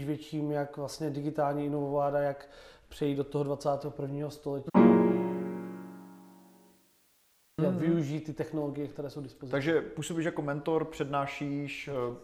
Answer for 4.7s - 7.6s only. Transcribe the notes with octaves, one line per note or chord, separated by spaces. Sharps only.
F#2 A#2 C#3 G#3 A#3 E4